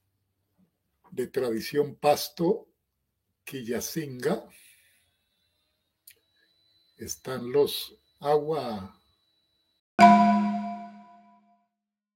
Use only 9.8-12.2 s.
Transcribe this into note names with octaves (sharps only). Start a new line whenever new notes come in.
G#3 F5 B5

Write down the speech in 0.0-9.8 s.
de tradición pasto, Quillacinga, están los agua